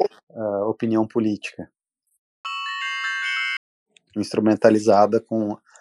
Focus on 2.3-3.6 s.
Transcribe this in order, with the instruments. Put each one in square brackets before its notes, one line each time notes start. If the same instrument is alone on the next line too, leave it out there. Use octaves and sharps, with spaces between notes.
[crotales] C#6 E6 E7 F#7
A6 A#6
G6 C7 F7 F#7
E6 G6 A6
F#6 C7 C#7 E7 F#7 G7
E6 C7